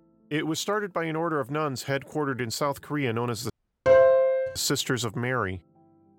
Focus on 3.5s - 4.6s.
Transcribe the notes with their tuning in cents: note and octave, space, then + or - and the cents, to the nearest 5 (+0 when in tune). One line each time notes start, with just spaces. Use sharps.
C5 +5 E5 +25